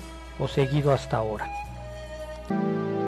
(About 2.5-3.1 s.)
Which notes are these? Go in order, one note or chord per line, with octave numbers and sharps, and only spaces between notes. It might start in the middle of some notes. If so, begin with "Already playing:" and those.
Already playing: A2 E3 G3 G4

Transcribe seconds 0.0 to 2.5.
o seguido hasta ahora.